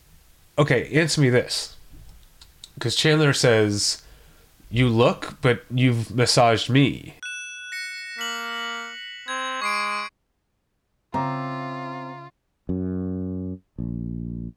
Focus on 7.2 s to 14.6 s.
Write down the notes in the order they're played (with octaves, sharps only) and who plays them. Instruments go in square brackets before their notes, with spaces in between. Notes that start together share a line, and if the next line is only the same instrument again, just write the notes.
[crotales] F#6 E7
A#6 C#7
[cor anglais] A#3 [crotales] B6 F#7
[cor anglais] C4 [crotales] G#6
[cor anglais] G#3 [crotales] C#6 C7 D7
[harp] C#3 E5 D6 [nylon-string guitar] C4 [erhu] F4 [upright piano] A#5
[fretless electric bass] F#2
A#1